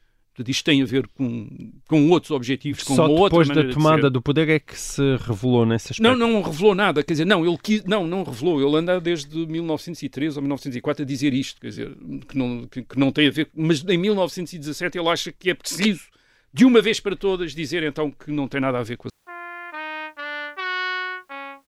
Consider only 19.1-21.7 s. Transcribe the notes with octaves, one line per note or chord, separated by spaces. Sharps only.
F4
D#4
D4
F#4
C#4